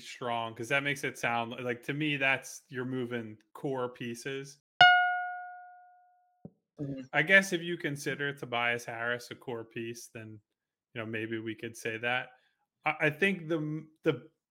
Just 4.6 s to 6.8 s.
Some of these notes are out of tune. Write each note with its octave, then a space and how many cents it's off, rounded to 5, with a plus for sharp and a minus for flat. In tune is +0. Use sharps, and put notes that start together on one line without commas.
F#5 -45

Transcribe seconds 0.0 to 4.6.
strong because that makes it sound like to me that's you're moving core pieces.